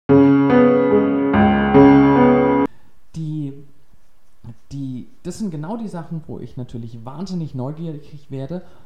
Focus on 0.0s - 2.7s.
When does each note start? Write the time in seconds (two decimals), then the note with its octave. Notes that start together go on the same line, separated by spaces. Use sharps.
0.09 C#3
0.50 B3
0.91 G#3
1.33 C#2
1.74 C#3
2.16 B3